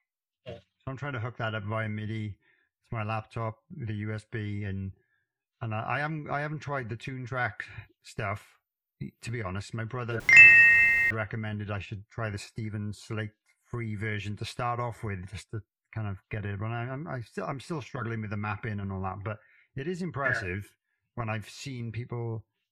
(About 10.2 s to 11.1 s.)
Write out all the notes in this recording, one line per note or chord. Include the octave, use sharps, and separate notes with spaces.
A#6 C7 E7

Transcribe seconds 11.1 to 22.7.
recommended I should try the Steven Slate free version to start off with, just to kind of get it. But I, I'm I still I'm still struggling with the mapping and all that. But it is impressive when I've seen people